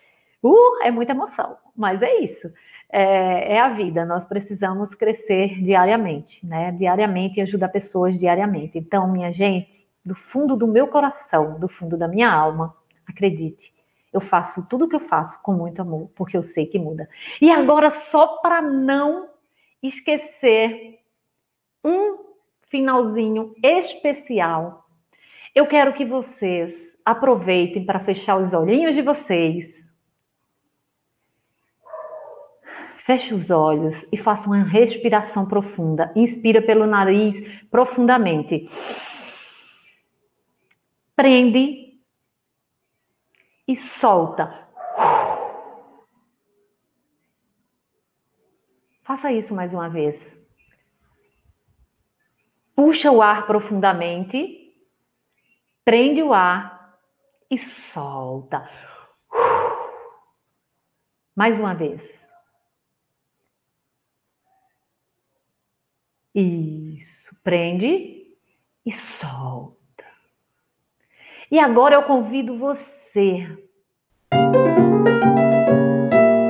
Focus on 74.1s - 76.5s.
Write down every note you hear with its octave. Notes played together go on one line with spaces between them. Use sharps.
C#3 G3 A#3 F5
C5
E4
C#3 G3 A#3 F4
G#4
A#4
C#3 G3 A#3 G5
E5
E5
C#3 G3 A#3 C#5
A#2 G3 A#3 E5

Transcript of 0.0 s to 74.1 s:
uh, é muita emoção. Mas é isso. É, é a vida. Nós precisamos crescer diariamente, né? Diariamente e ajudar pessoas diariamente. Então, minha gente, do fundo do meu coração, do fundo da minha alma, acredite, eu faço tudo o que eu faço com muito amor, porque eu sei que muda. E agora, só para não esquecer um finalzinho especial, eu quero que vocês aproveitem para fechar os olhinhos de vocês. Feche os olhos e faça uma respiração profunda. Inspira pelo nariz profundamente. Prende e solta. Faça isso mais uma vez. Puxa o ar profundamente, prende o ar e solta. Mais uma vez. Isso, prende e solta. E agora eu convido você